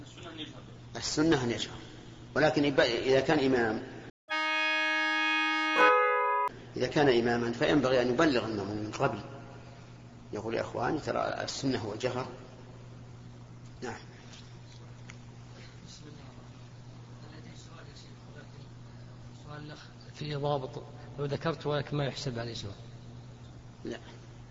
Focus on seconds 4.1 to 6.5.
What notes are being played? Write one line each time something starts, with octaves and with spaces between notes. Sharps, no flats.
D#4 G#5
G#4 B4 C#5